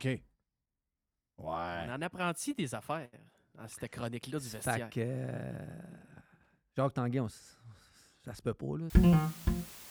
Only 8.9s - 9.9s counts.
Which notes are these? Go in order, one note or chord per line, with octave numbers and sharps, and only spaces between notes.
F#3
F3
D#3
F3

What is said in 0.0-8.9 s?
Ouais. On en apprend-tu des affaires dans cette chronique-là du Fait vestiaire? que euh, Jacques Tanguay, on ça se peut pas, là.